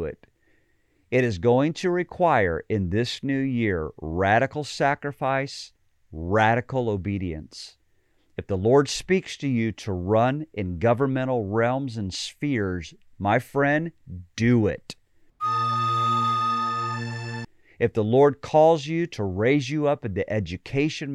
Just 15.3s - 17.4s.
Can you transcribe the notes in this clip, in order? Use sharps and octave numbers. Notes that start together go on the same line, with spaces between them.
A#2 A5 D#6 A6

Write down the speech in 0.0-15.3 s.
it. It is going to require in this new year radical sacrifice, radical obedience. If the Lord speaks to you to run in governmental realms and spheres, my friend, do it.